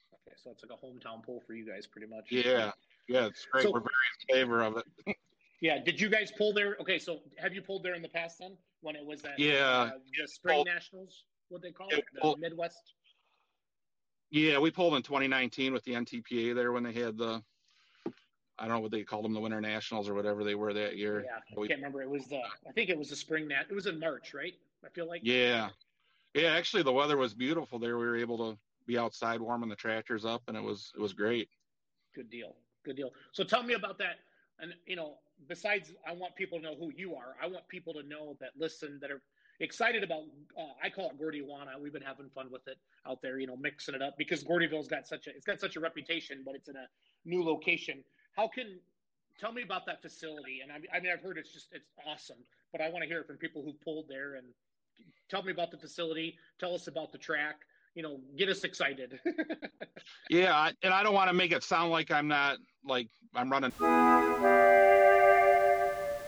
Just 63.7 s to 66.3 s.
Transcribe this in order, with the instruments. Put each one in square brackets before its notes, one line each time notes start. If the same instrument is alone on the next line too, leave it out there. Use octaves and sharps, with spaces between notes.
[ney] B3 [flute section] E4 G#4 D#6
[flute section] G4 F5 [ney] D5